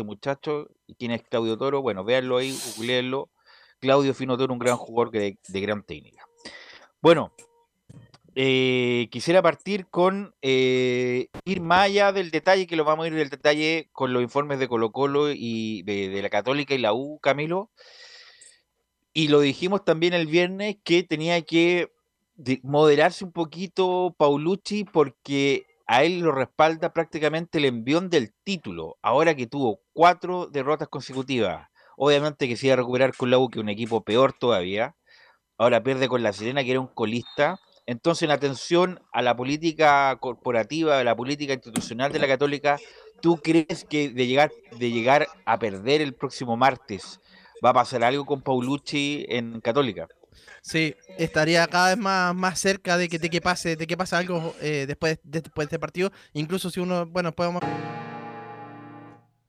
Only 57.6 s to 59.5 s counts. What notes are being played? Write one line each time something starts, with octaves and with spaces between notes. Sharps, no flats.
A#2 D3 E3 G#3 A#3